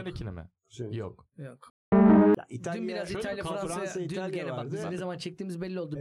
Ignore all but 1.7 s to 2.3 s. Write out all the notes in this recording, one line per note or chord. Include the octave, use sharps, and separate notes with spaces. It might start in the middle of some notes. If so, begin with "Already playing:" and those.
G3 A3
D#4
G#3